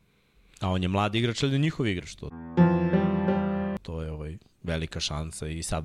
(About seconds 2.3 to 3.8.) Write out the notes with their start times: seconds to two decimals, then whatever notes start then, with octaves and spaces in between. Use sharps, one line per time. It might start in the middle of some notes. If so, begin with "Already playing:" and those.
Already playing: E2
2.57 F2 E3 F3
2.93 G3
3.28 G3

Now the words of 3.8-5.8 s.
to je ovaj, velika šansa i sad